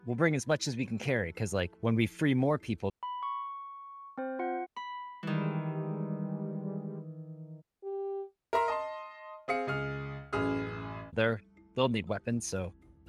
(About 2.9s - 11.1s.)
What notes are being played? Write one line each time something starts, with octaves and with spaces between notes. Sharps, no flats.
B5
C#6
C4 C5
F4 F#5
B5
D#3 E3 G3 G#3
G4
A#4 E5 A#5 C6
D#5 A5 C6
C4 G#4 F5 C#7
C#2 G#4 F6
A1 F#2 G#4 F6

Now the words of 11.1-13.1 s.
they're they'll need weapons. So,